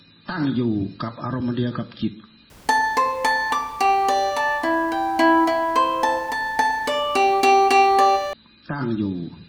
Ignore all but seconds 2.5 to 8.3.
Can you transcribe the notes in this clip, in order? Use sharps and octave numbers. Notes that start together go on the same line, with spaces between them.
A5
C5
A5
D6
G4
D5
A5
E4
G5
E4
E4
C5
A5
A5
A5
D5
G4
G4
G4
D5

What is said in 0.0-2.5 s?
ตั้งอยู่กับอารมณ์เดียวกับจิต